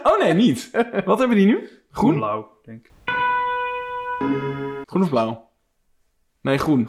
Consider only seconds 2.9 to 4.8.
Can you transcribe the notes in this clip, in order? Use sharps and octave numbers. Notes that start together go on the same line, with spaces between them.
B4 F#6
C#3 G#4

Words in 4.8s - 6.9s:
Groen of blauw? Nee, groen.